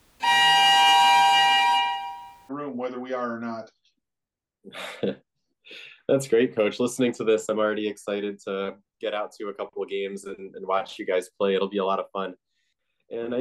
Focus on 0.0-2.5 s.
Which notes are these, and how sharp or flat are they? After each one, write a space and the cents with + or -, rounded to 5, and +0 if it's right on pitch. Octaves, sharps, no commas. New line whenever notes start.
G5 +20 A#5 +40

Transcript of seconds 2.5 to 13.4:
room, whether we are or not. That's great, coach. Listening to this, I'm already excited to get out to a couple of games and, and watch you guys play. It'll be a lot of fun. And I